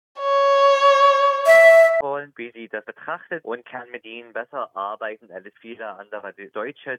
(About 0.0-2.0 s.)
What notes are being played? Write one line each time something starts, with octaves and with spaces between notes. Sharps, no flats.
C#5
E5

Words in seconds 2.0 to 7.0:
wollen, wie sie das betrachten und kann mit ihnen besser arbeiten als viele andere Deutsche,